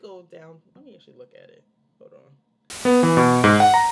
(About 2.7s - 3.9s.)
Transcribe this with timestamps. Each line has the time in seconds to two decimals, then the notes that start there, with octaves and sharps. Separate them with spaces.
2.85 B3
3.03 E3
3.17 B2
3.44 G#2
3.60 F#5
3.74 A#5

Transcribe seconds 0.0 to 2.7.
go down let me actually look at it hold